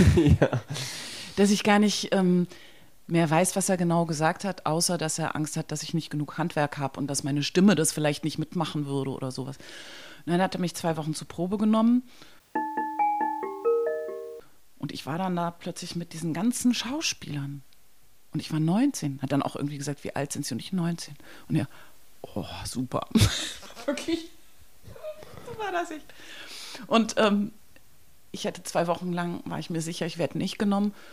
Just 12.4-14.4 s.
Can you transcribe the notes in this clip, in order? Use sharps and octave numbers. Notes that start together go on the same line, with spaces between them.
D#4
D#4
G#5
D#4
G4
A#4
D#5
G4